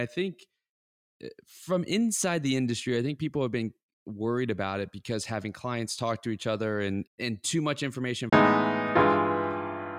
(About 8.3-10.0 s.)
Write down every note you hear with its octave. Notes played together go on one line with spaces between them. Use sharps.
A2 E3 G#3 B3 D#4
G2 E3 G#3 F4